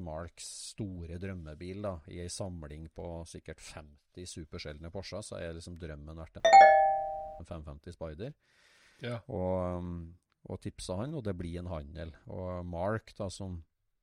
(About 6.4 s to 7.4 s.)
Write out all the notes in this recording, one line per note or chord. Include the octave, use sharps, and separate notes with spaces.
E5
G5
D#5